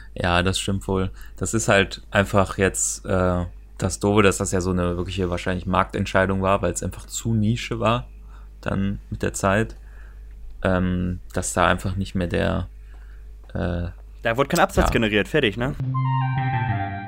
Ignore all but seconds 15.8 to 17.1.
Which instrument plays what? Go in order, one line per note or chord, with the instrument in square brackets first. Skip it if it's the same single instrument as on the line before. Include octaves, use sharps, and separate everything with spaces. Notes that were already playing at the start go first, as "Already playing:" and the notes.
Already playing: [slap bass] C3
[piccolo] C6
A#5
G5
[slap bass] C3 [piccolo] G5
[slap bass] A#2 [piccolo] A5
[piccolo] G5
[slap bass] G2 [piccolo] F5
[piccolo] G5